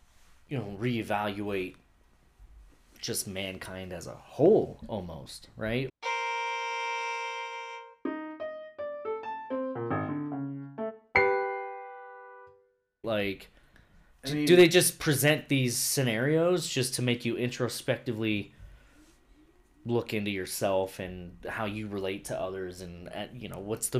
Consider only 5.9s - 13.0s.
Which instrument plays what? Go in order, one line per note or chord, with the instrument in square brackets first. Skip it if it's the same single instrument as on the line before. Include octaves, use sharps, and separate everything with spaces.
[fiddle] A#4 C5
[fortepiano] D#4
D#5
D5
A4
A5
C4
A#2
G#1
D3
C#3
A3
[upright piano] G4 B4 C7